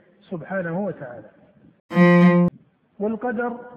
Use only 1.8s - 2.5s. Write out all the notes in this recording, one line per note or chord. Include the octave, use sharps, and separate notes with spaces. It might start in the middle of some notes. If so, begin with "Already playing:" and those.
F3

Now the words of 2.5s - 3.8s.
والقدر